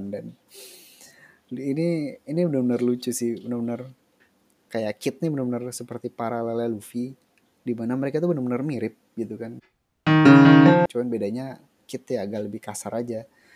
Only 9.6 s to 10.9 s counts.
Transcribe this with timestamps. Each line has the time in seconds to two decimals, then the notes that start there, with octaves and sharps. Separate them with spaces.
10.07 D#3
10.25 C#3
10.45 D#3
10.66 F3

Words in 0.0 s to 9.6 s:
Dan ini ini benar-benar lucu sih benar-benar kayak Kit nih benar-benar seperti paralelnya Luffy di mana mereka tuh benar-benar mirip gitu kan.